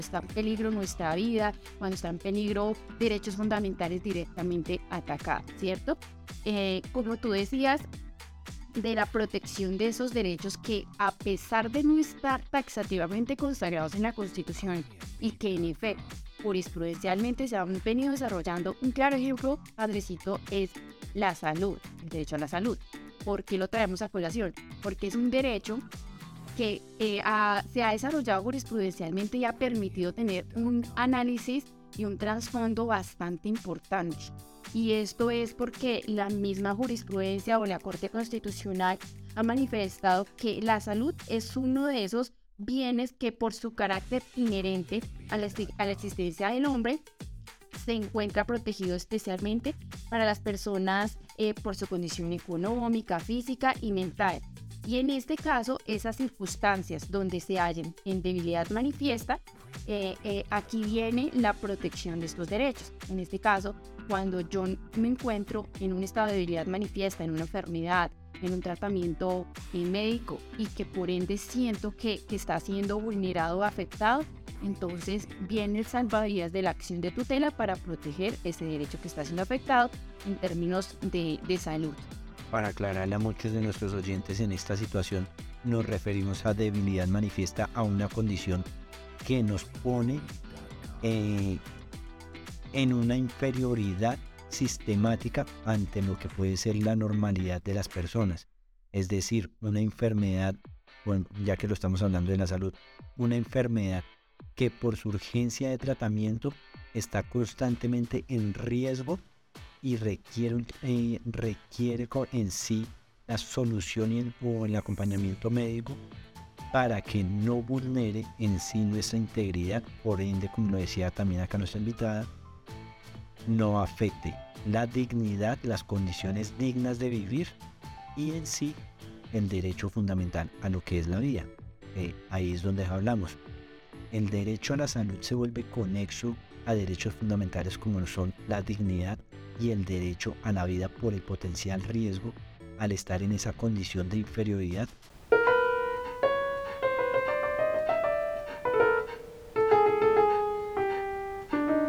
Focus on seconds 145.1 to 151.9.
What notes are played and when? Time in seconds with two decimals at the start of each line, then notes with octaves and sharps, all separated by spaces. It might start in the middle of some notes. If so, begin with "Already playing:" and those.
145.32 A#4
145.47 B4
146.23 C#5
146.83 C5
146.99 B4
147.14 C5
147.28 D5
147.43 D5
147.59 D#5
147.74 D#5
147.89 E5
148.04 D5
148.65 B4
148.74 A4
148.80 A#4
149.56 A4
149.71 G#4
149.86 G#4
150.02 A4
150.17 G#4
150.77 G4
151.53 D4
151.68 D#4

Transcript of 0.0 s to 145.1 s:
está en peligro nuestra vida, cuando está en peligro derechos fundamentales directamente atacados, ¿cierto? Eh, como tú decías, de la protección de esos derechos que a pesar de no estar taxativamente consagrados en la Constitución y que en efecto jurisprudencialmente se han venido desarrollando. Un claro ejemplo, Andresito, es la salud, el derecho a la salud. ¿Por qué lo traemos a colación? Porque es un derecho que eh, se ha desarrollado jurisprudencialmente y ha permitido tener un análisis y un trasfondo bastante importante. Y esto es porque la misma jurisprudencia o la Corte Constitucional ha manifestado que la salud es uno de esos bienes que por su carácter inherente a la, existencia del hombre se encuentra protegido especialmente para las personas eh, por su condición económica, física y mental. Y en este caso, esas circunstancias donde se hallen en debilidad manifiesta, eh, eh, aquí viene la protección de estos derechos. En este caso, cuando yo me encuentro en un estado de debilidad manifiesta, en una enfermedad, en un tratamiento médico y que por ende siento que, está siendo vulnerado o afectado, entonces viene el salvavidas de la acción de tutela para proteger ese derecho que está siendo afectado en términos de, de salud. Para aclararle a muchos de nuestros oyentes en esta situación, nos referimos a debilidad manifiesta a una condición que nos pone eh, en una inferioridad sistemática ante lo que puede ser la normalidad de las personas. Es decir, una enfermedad, bueno, ya que lo estamos hablando de la salud, una enfermedad que por su urgencia de tratamiento está constantemente en riesgo y requiere, eh, requiere en sí la solución y o el acompañamiento médico para que no vulnere en sí nuestra integridad, por ende, como lo decía también acá nuestra invitada, no afecte la dignidad, las condiciones dignas de vivir y en sí el derecho fundamental a lo que es la vida. Eh, ahí es donde hablamos. El derecho a la salud se vuelve conexo a derechos fundamentales como son la dignidad y el derecho a la vida por el potencial riesgo al estar en esa condición de inferioridad